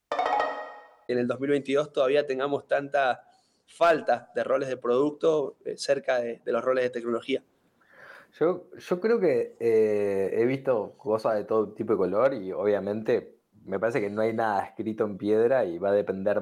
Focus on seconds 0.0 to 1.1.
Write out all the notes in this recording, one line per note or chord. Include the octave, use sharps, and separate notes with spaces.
D5
F#5
D#5
G#5
D#5